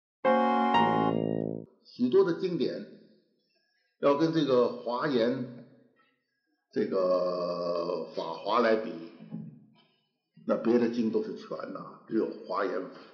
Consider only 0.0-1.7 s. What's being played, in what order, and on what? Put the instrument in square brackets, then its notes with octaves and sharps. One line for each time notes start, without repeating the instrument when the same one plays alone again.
[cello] A#3 [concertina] C#4 F#4 C6 [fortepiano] C5
[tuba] A1 [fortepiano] A#5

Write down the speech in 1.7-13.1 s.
许多的经典要跟这个华严这个法华来比。那别的经都是全呐，只有华严